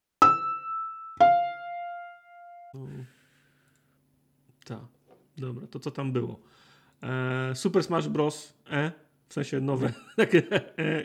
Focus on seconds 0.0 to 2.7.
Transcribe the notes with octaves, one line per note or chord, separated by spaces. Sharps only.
E6
F5